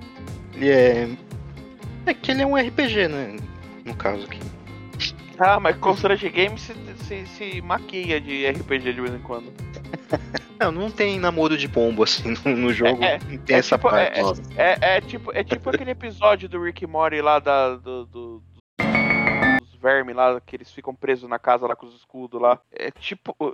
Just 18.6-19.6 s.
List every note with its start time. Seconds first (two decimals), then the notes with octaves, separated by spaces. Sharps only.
18.79 G2 D3 F3 A3 C#4 C7
18.95 C#7
19.10 C#7
19.27 C7
19.42 C4 A6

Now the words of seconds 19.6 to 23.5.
vermes lá, que eles ficam presos na casa lá com os escudos lá. É tipo.